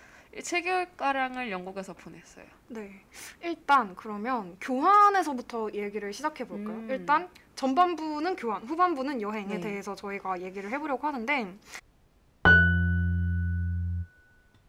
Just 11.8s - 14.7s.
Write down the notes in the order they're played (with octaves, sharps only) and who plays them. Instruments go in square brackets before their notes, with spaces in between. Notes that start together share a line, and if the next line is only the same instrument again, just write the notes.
[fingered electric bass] F2 [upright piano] F#6